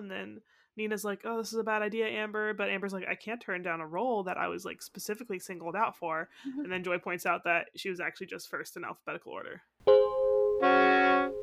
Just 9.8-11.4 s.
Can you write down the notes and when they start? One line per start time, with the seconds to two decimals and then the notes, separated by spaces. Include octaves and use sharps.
9.87 G#4 C5
10.63 C#4 F#4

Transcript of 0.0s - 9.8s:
And then Nina's like, Oh, this is a bad idea, Amber. But Amber's like, I can't turn down a role that I was like specifically singled out for. Mm-hmm. And then Joy points out that she was actually just first in alphabetical order.